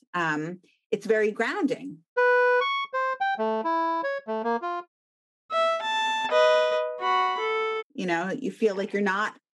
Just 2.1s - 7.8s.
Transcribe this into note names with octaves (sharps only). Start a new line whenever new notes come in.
B4
C#6
C5
G5
A3
E4
C#5
A3
A#3
F4
E5
A5
B4 D#5
F#4 B5
A4